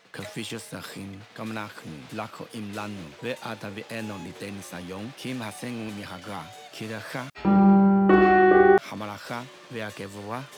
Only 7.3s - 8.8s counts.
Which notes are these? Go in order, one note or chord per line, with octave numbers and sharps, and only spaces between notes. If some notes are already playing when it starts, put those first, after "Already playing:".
G3
F#4
G4